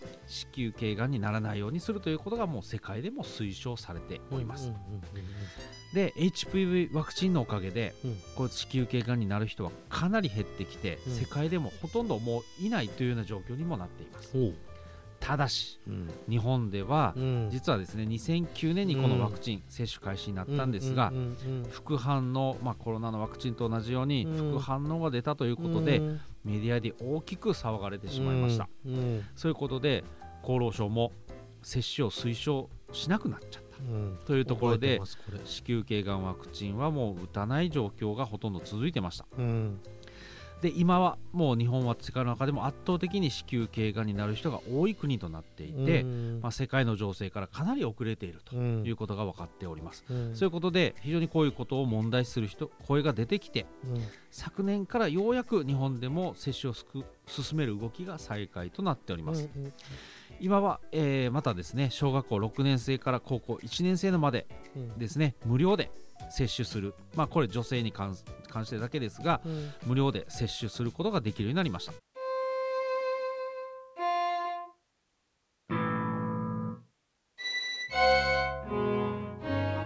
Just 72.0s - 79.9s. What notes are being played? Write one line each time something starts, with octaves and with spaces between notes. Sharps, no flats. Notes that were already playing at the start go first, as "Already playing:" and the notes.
C5
F4
B1 A2 E3
B6
C#2 C5 E5 F#5 C#7
F#2 B2 G#3
G1 C#4 D#4